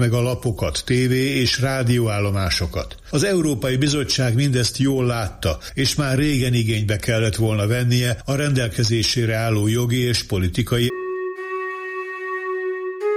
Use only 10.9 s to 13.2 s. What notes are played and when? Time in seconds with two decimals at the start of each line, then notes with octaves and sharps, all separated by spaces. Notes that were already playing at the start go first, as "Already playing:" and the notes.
Already playing: F#4
11.35 F#4
13.01 G#4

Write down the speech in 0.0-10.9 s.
meg a lapokat, tévé és rádióállomásokat. Az Európai Bizottság mindezt jól látta, és már régen igénybe kellett volna vennie a rendelkezésére álló jogi és politikai